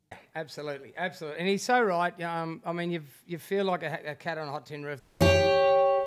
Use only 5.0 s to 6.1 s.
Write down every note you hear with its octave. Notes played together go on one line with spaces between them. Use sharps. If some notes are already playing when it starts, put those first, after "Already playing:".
G4 C#5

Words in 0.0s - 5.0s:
Absolutely, absolutely, and he's so right. Um, I mean, you you feel like a, a cat on a hot tin roof